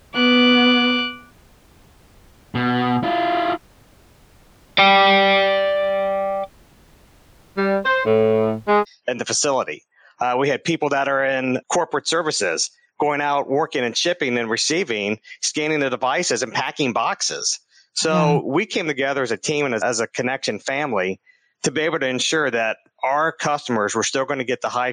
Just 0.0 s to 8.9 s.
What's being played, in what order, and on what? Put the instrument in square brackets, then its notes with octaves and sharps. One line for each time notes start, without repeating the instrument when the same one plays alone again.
[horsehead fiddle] B3 [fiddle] D6 F#6
[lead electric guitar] B2
E4 F4
[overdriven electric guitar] D5 G5
[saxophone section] G3
C5
A2
G#3